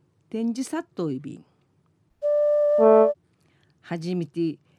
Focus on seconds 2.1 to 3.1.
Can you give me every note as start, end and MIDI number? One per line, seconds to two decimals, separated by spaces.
2.23 3.11 74
2.80 3.03 57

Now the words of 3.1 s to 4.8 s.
初めて